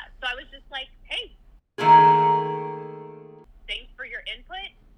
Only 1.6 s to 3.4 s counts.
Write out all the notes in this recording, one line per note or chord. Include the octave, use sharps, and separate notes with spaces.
D#3 A3 A#3 F4 G#4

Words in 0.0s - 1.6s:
So I was just like, hey,